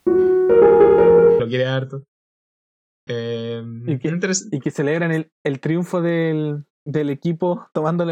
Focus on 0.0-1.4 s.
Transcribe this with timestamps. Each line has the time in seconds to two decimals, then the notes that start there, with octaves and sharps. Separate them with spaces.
0.07 F#4
0.49 A#4
0.62 G#4
0.80 G#4
0.98 A#4
1.17 A#4